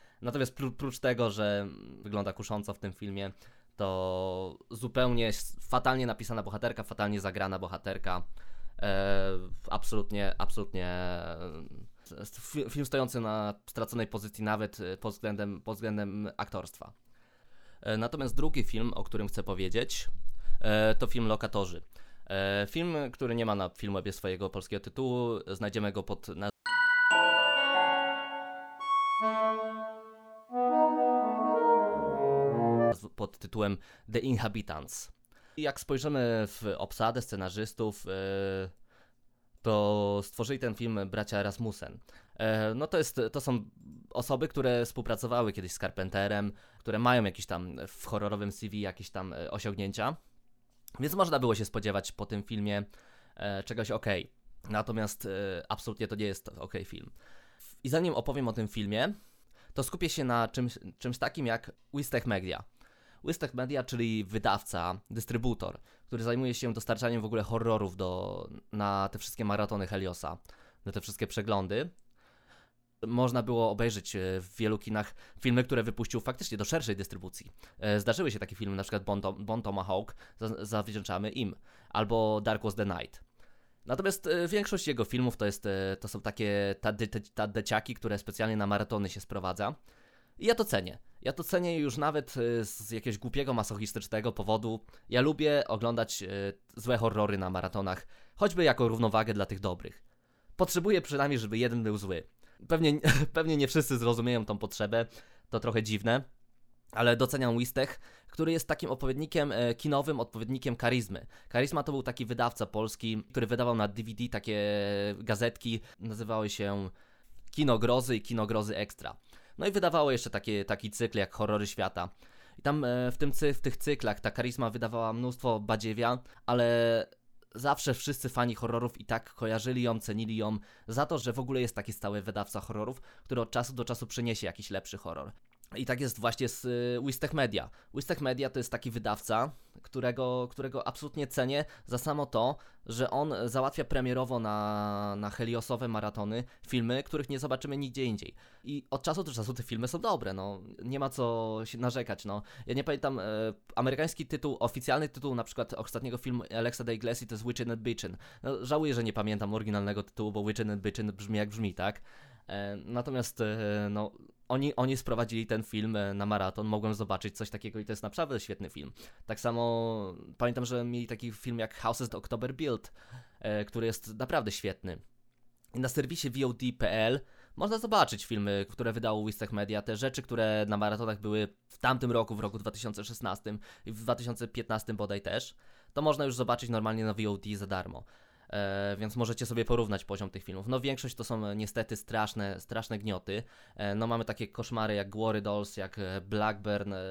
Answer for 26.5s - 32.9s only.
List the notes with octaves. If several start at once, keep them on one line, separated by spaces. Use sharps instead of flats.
B5 F#6 F#7
E4 C5 A5 B5 F7
D5
C#4
F#5 A5
C#6
A3
B3
D#4
B3
A3
D#4
A#4
G#3
D2
C#3
A#2
D5